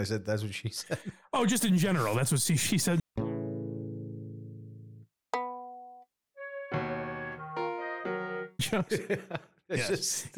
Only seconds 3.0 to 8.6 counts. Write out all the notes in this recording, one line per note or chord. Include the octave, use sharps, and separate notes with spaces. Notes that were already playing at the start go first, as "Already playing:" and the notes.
A2 C#3 E3
B3
C#5
D#2 B2
D#3
F4 A#4
C5 D#5
D#3 F3 F#3 A#4